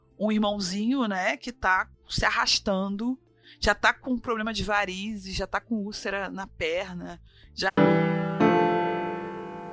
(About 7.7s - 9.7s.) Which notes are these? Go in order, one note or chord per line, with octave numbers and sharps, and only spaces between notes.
E3 G3
F3 A3